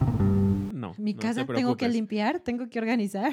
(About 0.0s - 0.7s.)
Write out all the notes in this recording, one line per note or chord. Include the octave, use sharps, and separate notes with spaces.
C3
A#2
A2
G2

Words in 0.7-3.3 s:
No. Mi casa tengo que limpiar, tengo que organizar.